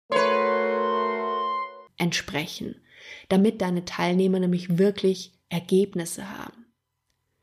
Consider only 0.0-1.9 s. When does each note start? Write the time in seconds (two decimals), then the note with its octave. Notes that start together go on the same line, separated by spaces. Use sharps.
0.12 A3 F#4 A#4 B4 C#5 C6